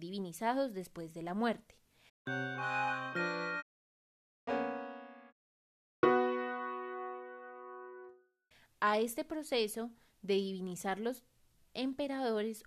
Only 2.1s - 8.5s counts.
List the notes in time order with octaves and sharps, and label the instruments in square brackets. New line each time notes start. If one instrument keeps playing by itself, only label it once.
[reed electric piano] C3 [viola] C#5 F#5 [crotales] G6
[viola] C4 D#5 [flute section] G#5 F#6 [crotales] C#6
[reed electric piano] F3 [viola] D4 [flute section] B4 [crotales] F6 A#6 D#7
[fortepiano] A#3 B3 C#4
[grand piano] B3 F#4